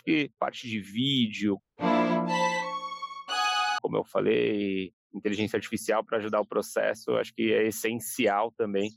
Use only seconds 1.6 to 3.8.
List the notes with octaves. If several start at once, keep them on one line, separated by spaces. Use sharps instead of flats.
F3 A#3 D4 E4
C5 A5 B5 B6
C#6
F#5 G#5 D#6 F#6